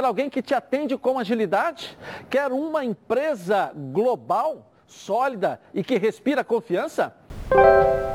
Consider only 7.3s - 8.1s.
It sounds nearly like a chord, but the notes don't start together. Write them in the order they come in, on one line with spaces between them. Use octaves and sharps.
C5 G4 G5 C#5 E5